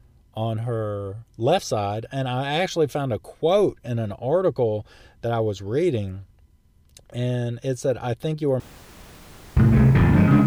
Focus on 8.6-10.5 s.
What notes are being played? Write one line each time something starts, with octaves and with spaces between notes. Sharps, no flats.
C2 A2
C2 C#3 A3
D1 F2 A#2 D3
G2 F3 F#3 G#3
C#3 G#3 D4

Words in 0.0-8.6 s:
on her left side and I actually found a quote in an article that I was reading and it said I think you are